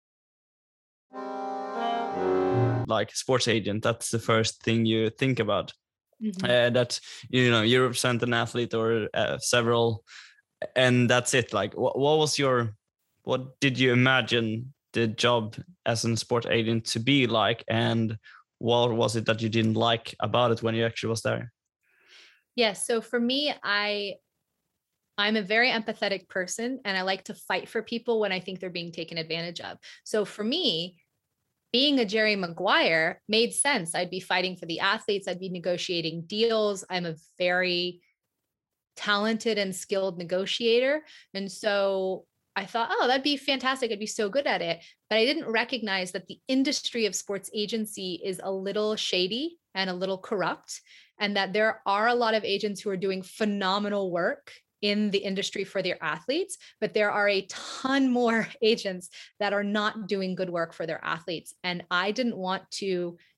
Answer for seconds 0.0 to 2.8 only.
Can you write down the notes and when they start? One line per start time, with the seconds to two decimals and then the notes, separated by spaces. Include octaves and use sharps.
1.13 G3 G#3 C4
1.75 A#3
2.12 F#2 D#3 F#3
2.49 A#2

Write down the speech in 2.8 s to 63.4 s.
like sports agent. That's the first thing you think about. Mm-hmm. Uh, that you know you represent an athlete or uh, several, and that's it. Like, what, what was your, what did you imagine the job as a sport agent to be like, and what was it that you didn't like about it when you actually was there? Yes. Yeah, so for me, I I'm a very empathetic person and I like to fight for people when I think they're being taken advantage of. So for me, being a Jerry Maguire made sense. I'd be fighting for the athletes, I'd be negotiating deals. I'm a very talented and skilled negotiator. And so I thought, oh, that'd be fantastic. I'd be so good at it. But I didn't recognize that the industry of sports agency is a little shady and a little corrupt, and that there are a lot of agents who are doing phenomenal work in the industry for their athletes, but there are a ton more agents that are not doing good work for their athletes. And I didn't want to